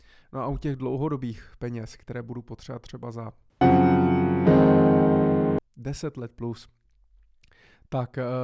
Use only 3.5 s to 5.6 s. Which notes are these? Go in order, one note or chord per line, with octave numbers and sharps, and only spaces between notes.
F#2 C#3 F3 C4 F#5
F2 D#3 G#3 C4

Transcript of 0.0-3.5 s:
No a u těch dlouhodobých peněz, které budu potřebovat třeba za